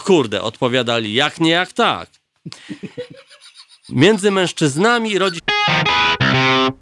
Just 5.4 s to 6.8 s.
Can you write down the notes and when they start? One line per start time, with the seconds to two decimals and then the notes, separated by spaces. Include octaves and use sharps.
5.49 G#4
5.68 D#3 F3
5.86 G#4 B4
6.21 C2
6.34 C3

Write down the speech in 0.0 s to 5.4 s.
kurde, odpowiadali, jak nie, jak tak. Między mężczyznami rodzi